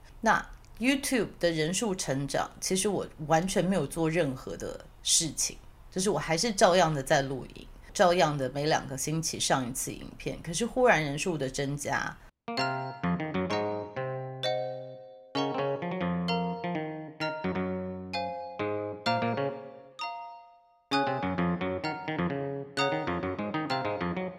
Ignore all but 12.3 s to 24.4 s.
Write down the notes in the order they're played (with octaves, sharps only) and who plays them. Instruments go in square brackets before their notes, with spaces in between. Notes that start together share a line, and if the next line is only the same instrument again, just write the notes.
[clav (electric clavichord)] A#3
[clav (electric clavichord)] C3 C4 [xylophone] F5 A#5 F6
[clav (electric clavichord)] F2 F3
D#3
F#2 F#3
[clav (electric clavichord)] G#2 G#3 [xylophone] D#5 F#5 A#5 C#6
[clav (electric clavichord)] C3 C4
[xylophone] C5 D#5 F#5
[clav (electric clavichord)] C#3 C#4 [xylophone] A#4 D#5 F#5 A#5 C#6
[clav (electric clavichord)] C4
C#3 C#4
F3
F#3
F2 F3
[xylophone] A#4 F5 A#5
[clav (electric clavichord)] F3
D#3
[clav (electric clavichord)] D#3 [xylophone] D#5 A#5 F6
[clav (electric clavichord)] F#2 F#3
F#2 F#3
[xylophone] C5 F5 G#5
[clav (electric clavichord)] G#2 G#3
[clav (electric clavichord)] A#2 A#3 [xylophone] C5 F5 A#5 F6
[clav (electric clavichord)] A#2 A#3
C#3 C#4
[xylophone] F5 A#5 D#6
[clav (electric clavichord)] C#3 C#4 [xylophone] C#5 G#5 D#6 F#6
[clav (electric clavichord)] C3 C4
F#2 F#3
F2 F3
F#2 F#3
[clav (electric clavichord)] D#3 [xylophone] F#5 A#5 F6
[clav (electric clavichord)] D#3
F2 F3
C#3
[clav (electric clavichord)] C#3 [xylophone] C#5 F#5 A#5 D#6 F#6
[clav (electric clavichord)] D#3
F2 F3
F#2 F#3
G#2 G#3
D#3 D#4
[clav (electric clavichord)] C3 C4 [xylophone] C5 F5 A#5 F6
[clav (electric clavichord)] G#2 G#3
F2 F3
F#3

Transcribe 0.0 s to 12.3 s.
那 YouTube 的人数成长，其实我完全没有做任何的事情，就是我还是照样的在录影，照样的每两个星期上一次影片。可是忽然人数的增加，